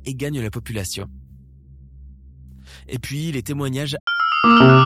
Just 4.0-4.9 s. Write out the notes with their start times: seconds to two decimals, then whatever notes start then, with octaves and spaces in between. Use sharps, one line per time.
4.07 F6
4.20 E6
4.32 D#6
4.44 A#3 D6
4.50 E6
4.57 C3 F6
4.69 F#6